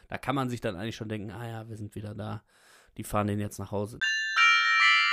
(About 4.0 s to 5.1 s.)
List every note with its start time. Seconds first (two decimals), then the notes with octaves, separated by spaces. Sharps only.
4.01 G6 A6 F7
4.36 E6 F6 G6 A#6 D7 F7
4.65 A#6
4.80 D6 A6 B6 C7 F#7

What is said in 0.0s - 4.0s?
Da kann man sich dann eigentlich schon denken, ah ja, wir sind wieder da. Die fahren den jetzt nach Hause.